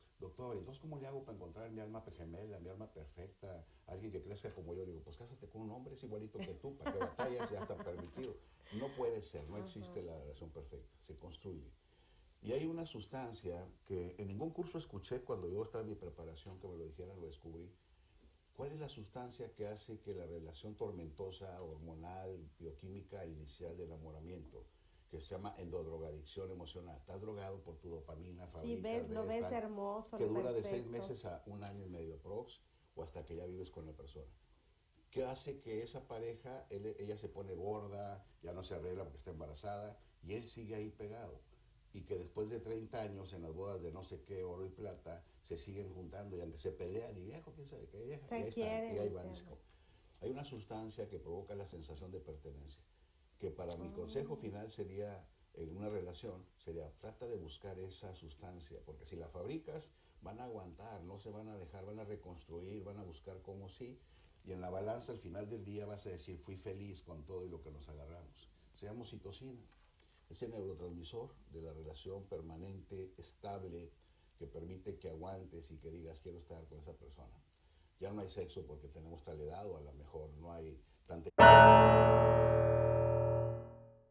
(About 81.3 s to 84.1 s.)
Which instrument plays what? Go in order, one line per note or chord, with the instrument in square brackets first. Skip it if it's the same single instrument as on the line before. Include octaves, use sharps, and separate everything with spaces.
[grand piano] D#1 A3 A#5 F#6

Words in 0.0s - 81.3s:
doctor, entonces ¿cómo le hago para encontrar mi alma gemela, mi alma perfecta, alguien que crezca como yo? Digo, pues cásate con un hombre, es igualito que tú, para que batallas ya está permitido. No puede ser, no existe la relación perfecta, se construye. Y hay una sustancia que en ningún curso escuché cuando yo estaba en mi preparación que me lo dijeran, lo descubrí. ¿Cuál es la sustancia que hace que la relación tormentosa, hormonal, bioquímica inicial de enamoramiento, que se llama endodrogadicción emocional, estás drogado por tu dopamina, fabricas, sí, ves, lo ves hermoso, que dura de seis meses a un año y medio prox o hasta que ya vives con la persona. ¿Qué hace que esa pareja, ella se pone gorda, ya no se arregla porque está embarazada y él sigue ahí pegado? Y que después de 30 años en las bodas de no sé qué, oro y plata, se siguen juntando y aunque se pelean y viejo, quién sabe qué, vieja, y ahí Hay una sustancia que provoca la sensación de pertenencia, que para mi consejo oh. final sería, en una relación, sería, trata de buscar esa sustancia, porque si la fabricas, van a aguantar, no se van a dejar, van a reconstruir, van a buscar como sí, y en la balanza al final del día vas a decir, fui feliz con todo y lo que nos agarramos. Seamos citocina ese neurotransmisor de la relación permanente, estable, que permite que aguantes y que digas quiero estar con esa persona. Ya no hay sexo porque tenemos tal edad o a lo mejor no hay tanta